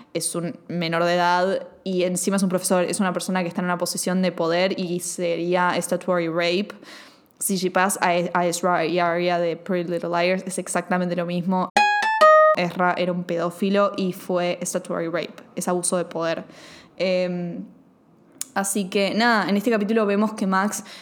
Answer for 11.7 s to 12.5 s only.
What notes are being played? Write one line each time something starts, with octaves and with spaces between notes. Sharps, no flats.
G#5
A5
D#5